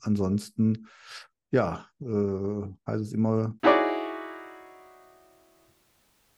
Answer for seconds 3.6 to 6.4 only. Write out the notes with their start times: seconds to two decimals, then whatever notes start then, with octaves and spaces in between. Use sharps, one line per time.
3.63 D#4 E4 F#4 G#4 C#5 D5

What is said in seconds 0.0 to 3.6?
Ansonsten, ja, äh, heißt es immer